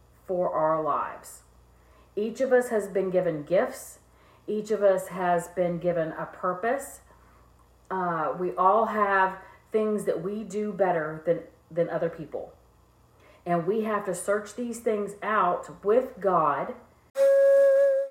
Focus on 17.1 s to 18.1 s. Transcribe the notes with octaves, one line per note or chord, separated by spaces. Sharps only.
C#5